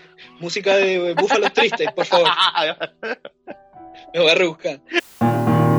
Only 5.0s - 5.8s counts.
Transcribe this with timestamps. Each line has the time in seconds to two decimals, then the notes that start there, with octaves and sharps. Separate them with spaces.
5.21 A#2 D#3
5.34 C3
5.47 A#2 D#3
5.58 C3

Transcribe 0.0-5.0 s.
Música de Búfalos Tristes, por favor. Me voy a rebuscar.